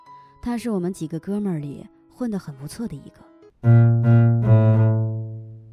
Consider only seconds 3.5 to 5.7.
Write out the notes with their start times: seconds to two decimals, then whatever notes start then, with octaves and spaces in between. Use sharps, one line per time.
3.64 A#2
4.04 A#2
4.43 A2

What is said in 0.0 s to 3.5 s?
他是我们几个哥们儿里混得很不错的一个，